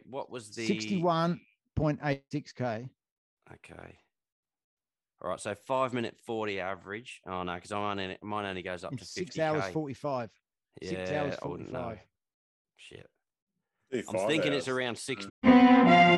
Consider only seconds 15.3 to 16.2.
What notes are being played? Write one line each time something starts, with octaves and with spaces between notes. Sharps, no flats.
B3 C4
F3 F5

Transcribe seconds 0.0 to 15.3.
What was the? Sixty-one 6.86k. Okay. All right, so five minute forty average. Oh no, because mine only, mine only goes up In to six 50K. hours 45. Yeah, six hours I wouldn't know. 45. Shit. Do I'm five thinking it's around six Mm.